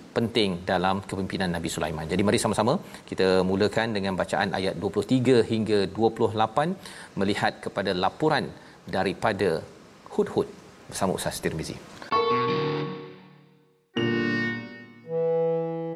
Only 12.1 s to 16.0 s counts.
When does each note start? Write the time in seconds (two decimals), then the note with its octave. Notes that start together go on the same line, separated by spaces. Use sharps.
12.12 A4 A#4 C#6
12.30 B2
12.48 D3 F#3
13.96 G1 A#2 F#4 F7
15.06 E3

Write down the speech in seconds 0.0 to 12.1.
penting dalam kepimpinan Nabi Sulaiman. Jadi mari sama-sama kita mulakan dengan bacaan ayat 23 hingga 28 melihat kepada laporan daripada Hud-Hud bersama Ustaz Tirmizi.